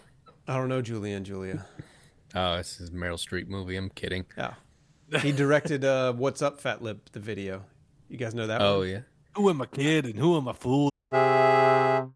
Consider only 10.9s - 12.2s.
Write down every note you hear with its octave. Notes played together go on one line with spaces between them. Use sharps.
C3 G#4 E5